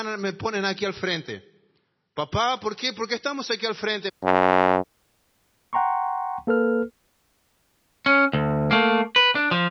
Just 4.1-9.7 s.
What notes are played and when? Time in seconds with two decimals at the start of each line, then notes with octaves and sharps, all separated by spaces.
4.24 F#2
5.73 F#5 G5 A#5 C6 C#6
6.47 A#3 A4 B4 F6
8.06 C#4
8.33 D2
8.71 A3 A#3
9.16 B4
9.35 D4
9.51 F3